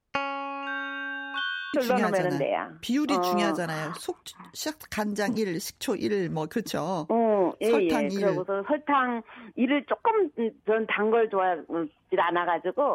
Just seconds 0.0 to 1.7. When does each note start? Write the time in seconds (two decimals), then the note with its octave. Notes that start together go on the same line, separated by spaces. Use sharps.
0.15 C#4
0.63 G6 F7
1.34 C#6 F#6 G7